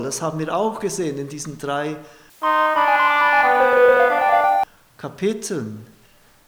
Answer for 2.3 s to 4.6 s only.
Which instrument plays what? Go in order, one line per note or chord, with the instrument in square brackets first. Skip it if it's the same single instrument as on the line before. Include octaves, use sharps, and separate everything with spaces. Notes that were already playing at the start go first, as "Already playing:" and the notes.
[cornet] D#4 [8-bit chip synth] C6
[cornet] D4 [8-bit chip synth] B5
[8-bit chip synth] G#5
C6
D6
B5
G#5
[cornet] B3 [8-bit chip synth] G5
[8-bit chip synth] C5
B4
C5
F5
[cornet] D4 [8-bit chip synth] F5
[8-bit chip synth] G5
F5
G5